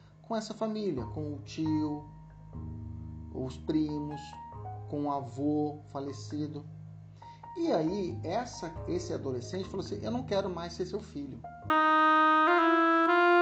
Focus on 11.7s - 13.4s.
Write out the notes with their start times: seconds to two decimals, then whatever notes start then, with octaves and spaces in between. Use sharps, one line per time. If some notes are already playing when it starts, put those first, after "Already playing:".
Already playing: D#4
12.48 F4
12.59 E4
13.07 F4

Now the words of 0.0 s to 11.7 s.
com essa família, com o tio, os primos, com o avô falecido. E aí, essa, esse adolescente falou assim: Eu não quero mais ser seu filho.